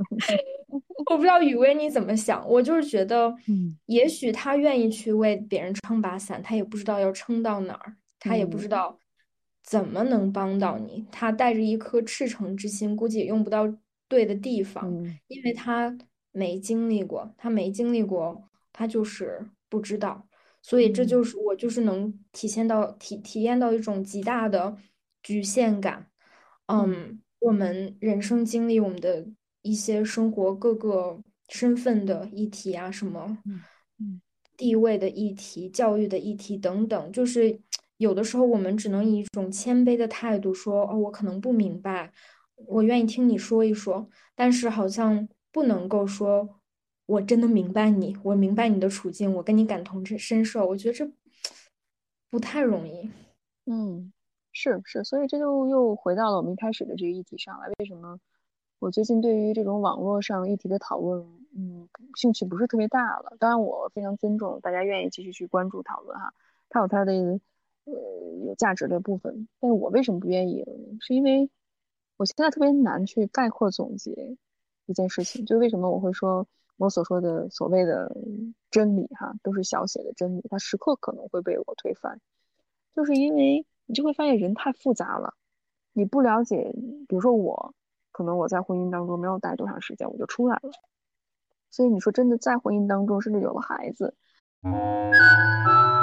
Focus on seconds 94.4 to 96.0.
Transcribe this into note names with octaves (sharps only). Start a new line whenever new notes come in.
F#2
G#2
G#6
A2 F#6
B2 E6